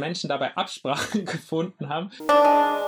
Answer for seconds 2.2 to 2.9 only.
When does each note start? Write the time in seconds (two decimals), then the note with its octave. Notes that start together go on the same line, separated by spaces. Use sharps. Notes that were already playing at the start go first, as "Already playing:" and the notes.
Already playing: D#3
2.29 D4
2.45 G#3